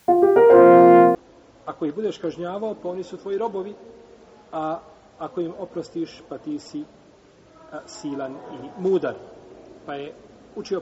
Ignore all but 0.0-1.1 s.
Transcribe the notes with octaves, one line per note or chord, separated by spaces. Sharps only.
F4
G4
A#4
C3 F3 A#3 F4 C5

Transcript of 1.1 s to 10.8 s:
ako ih budeš kažnjavao, pa oni su tvoji robovi, a ako im oprostiš, pa ti si a, silan i mudar. Pa je učio